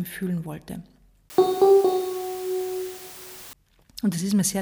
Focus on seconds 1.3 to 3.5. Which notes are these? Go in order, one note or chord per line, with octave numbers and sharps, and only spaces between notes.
F#4
G4
F#4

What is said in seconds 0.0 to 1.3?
fühlen wollte.